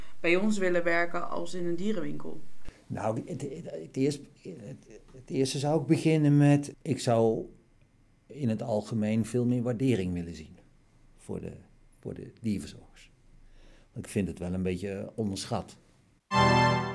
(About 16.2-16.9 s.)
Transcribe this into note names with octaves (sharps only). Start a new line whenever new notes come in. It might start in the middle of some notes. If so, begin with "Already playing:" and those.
E2 B2 G3 A5 C6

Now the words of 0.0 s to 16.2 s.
bij ons willen werken als in een dierenwinkel? Nou, het, het, eerste, het, eerste zou ik beginnen met, ik zou in het algemeen veel meer waardering willen zien voor de, voor de dierverzorgers. Ik vind het wel een beetje onderschat.